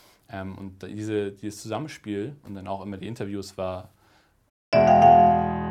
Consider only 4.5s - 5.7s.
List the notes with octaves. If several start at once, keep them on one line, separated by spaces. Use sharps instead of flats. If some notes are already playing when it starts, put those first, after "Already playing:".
E2 B2 G#3 D5 E5
F5 G5
B2 G#3 F5 G5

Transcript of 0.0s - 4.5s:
Ähm, und diese, dieses Zusammenspiel und dann auch immer die Interviews war